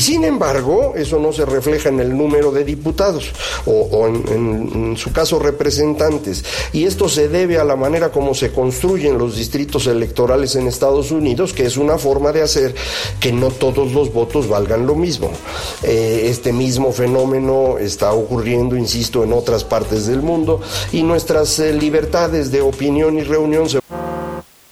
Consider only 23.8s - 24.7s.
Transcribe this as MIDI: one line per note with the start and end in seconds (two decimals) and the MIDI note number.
23.90 24.39 39
23.90 24.39 53